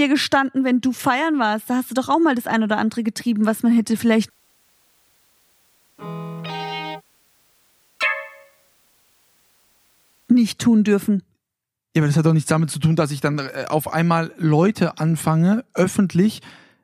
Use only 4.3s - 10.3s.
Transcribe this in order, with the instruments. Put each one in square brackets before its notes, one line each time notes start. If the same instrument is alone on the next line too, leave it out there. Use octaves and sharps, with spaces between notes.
[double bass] E3 [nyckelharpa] G#3
[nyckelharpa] G#4 G5 [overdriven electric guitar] D#5 A#5
[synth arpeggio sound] C#5 D#5 A5 C6 C#6 E6